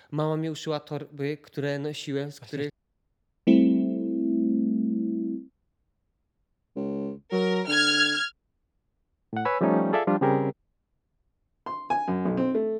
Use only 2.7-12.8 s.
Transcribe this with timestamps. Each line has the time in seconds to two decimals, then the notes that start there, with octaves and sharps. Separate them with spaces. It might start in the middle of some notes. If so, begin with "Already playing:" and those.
3.47 G3 A3 C4 E4
6.76 C#2
7.32 F#3 A#4
7.68 D3 F6 G#6
9.33 A2 F#5
9.45 B4 C#5 G#5 B5 E6
9.61 F3 G3 A3 C#4 D#4
9.92 F4 G#4 A4 D5 E5 F5
10.07 F3 G3 D4 F4
10.21 C#3 G3 C4 G4 G#4 A#4
11.66 C6
11.90 G#5
12.08 F#2
12.25 B1
12.37 C4
12.55 A3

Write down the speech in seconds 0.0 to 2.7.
mama mi uszyła torby, które nosiłem, z Właśnie których...